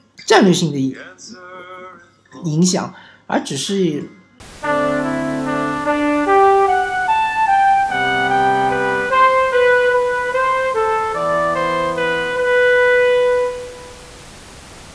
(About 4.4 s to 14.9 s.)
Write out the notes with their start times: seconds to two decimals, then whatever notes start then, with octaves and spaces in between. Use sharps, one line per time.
4.63 D3 A3 C4 D4
5.04 E4
5.45 D4
5.85 D4
6.27 G4
6.67 F#5
7.08 A5
7.48 G5
7.89 C3 G3 B3 F#5
8.30 G5
8.70 B4
9.11 C5
9.53 B4
9.92 B4
10.33 C5
10.75 A4
11.14 E3 B3 D5
11.55 C5
11.97 B4
12.37 B4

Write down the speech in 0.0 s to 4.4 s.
战略性的影响，而只是